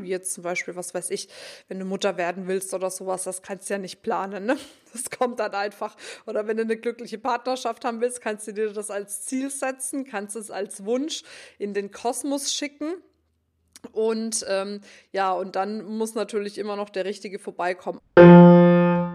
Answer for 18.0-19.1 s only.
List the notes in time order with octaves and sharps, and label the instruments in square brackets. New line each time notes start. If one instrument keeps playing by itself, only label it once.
[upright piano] F3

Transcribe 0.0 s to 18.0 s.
Wie jetzt zum Beispiel, was weiß ich, wenn du Mutter werden willst oder sowas, das kannst du ja nicht planen, ne? Das kommt dann einfach. Oder wenn du eine glückliche Partnerschaft haben willst, kannst du dir das als Ziel setzen, kannst es als Wunsch in den Kosmos schicken und ähm, ja, und dann muss natürlich immer noch der Richtige vorbeikommen.